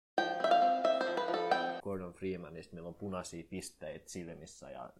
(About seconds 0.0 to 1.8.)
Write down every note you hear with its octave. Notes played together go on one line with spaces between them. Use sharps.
F3 G5
C4 E5
F5
C4
C4 E5
C5
F3
B4
F3
A4
C4 G5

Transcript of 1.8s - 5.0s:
Gordon Freemanista, millä on punaisia pisteitä silmissä ja